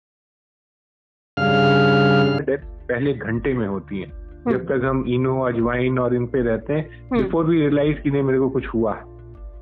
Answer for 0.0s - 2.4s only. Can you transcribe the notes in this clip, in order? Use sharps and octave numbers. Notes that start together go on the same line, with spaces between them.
G2 C#3 F5 F6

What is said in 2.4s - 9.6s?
डेथ पहले घंटे में होती है। जब हम्म। तक हम इनो अजवाइन और इन पे रहते हैं बिफोर वी रियलाइज़ की नहीं मेरे को कुछ हुआ।